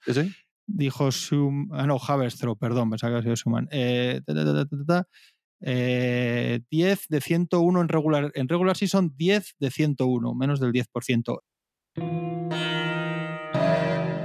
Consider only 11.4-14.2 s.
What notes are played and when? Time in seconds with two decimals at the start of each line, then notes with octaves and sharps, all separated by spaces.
11.97 E3 F4
12.51 D#3
13.54 C#2 F#2 E3 D#5